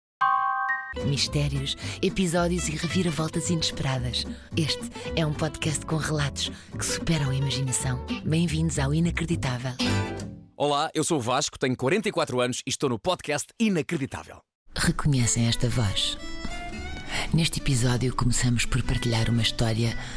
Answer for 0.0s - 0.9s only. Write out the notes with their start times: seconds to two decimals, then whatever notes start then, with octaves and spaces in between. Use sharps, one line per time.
0.21 G5 C6 C#6 D#6 G6
0.69 A#6